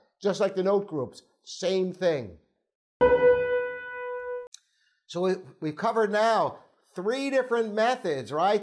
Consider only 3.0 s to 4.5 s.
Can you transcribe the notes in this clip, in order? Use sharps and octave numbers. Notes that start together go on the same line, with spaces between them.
B4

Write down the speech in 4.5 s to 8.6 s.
So we, we've covered now three different methods, right?